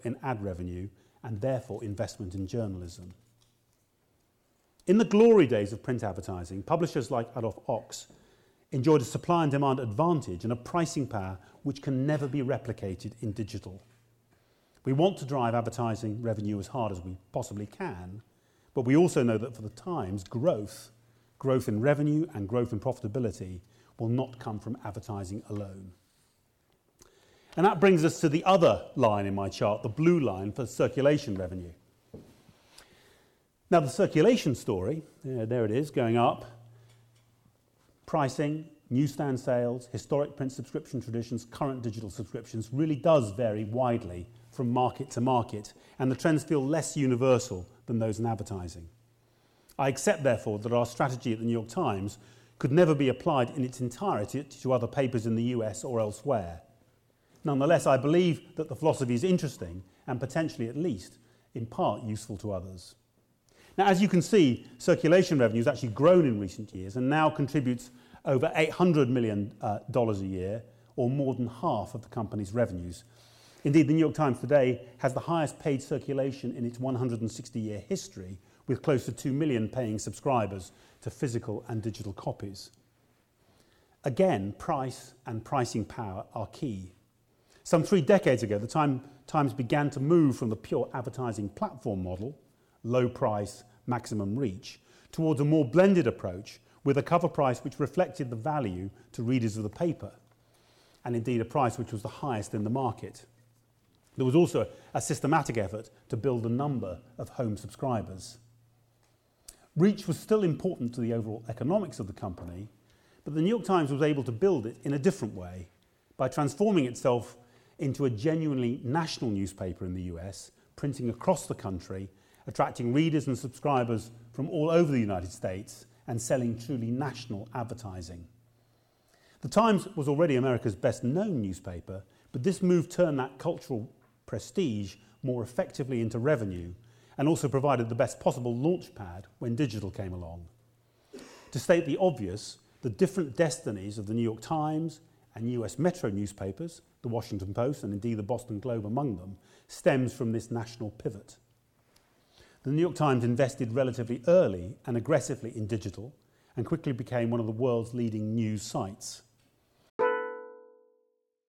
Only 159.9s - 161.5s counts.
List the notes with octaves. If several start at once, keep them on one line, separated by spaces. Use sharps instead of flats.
A4 B4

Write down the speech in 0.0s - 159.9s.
in ad revenue and therefore investment in journalism. In the glory days of print advertising, publishers like Adolph Ochs enjoyed a supply and demand advantage and a pricing power which can never be replicated in digital. We want to drive advertising revenue as hard as we possibly can, but we also know that for the Times, growth, growth in revenue and growth in profitability, will not come from advertising alone. And that brings us to the other line in my chart, the blue line for circulation revenue. Now, the circulation story, yeah, there it is, going up. Pricing, newsstand sales, historic print subscription traditions, current digital subscriptions really does vary widely from market to market, and the trends feel less universal than those in advertising. I accept, therefore, that our strategy at the New York Times could never be applied in its entirety to other papers in the US or elsewhere. Nonetheless, I believe that the philosophy is interesting and potentially, at least, in part useful to others. Now, as you can see, circulation revenue has actually grown in recent years and now contributes over $800 million uh, a year, or more than half of the company's revenues. Indeed, the New York Times today has the highest paid circulation in its 160 year history, with close to 2 million paying subscribers to physical and digital copies. Again, price and pricing power are key. Some three decades ago, the time, Times began to move from the pure advertising platform model, low price, maximum reach, towards a more blended approach with a cover price which reflected the value to readers of the paper, and indeed a price which was the highest in the market. There was also a systematic effort to build a number of home subscribers. Reach was still important to the overall economics of the company, but the New York Times was able to build it in a different way by transforming itself into a genuinely national newspaper in the US, printing across the country, attracting readers and subscribers from all over the United States, and selling truly national advertising. The Times was already America's best known newspaper, but this move turned that cultural prestige more effectively into revenue and also provided the best possible launch pad when digital came along. To state the obvious, the different destinies of the New York Times and US Metro newspapers, the Washington Post and indeed the Boston Globe among them, stems from this national pivot. The New York Times invested relatively early and aggressively in digital and quickly became one of the world's leading news sites.